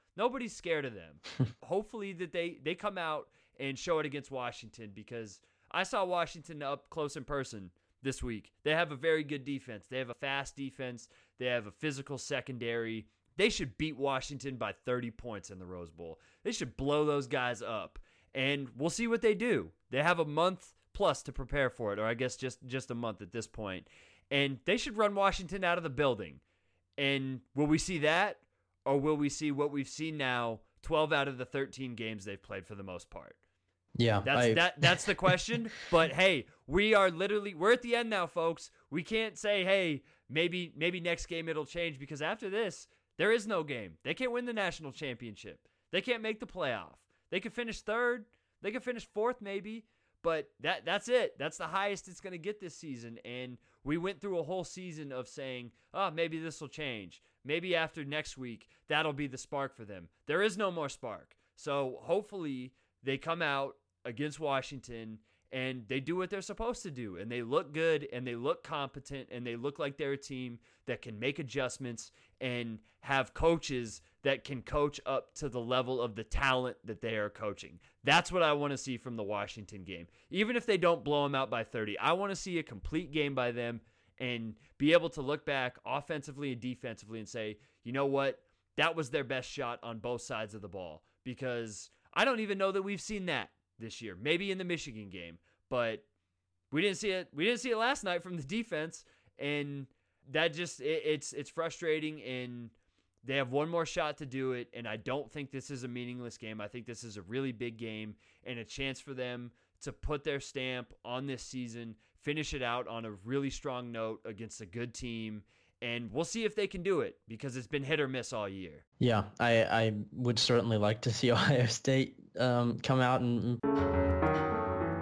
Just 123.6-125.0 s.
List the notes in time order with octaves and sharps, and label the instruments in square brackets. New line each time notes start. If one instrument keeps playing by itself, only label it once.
[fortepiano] C#3 [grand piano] A3
[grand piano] F#2
F#2
F#2
[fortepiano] D#3 [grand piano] F#3
[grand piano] F#2
A3
F#2
E3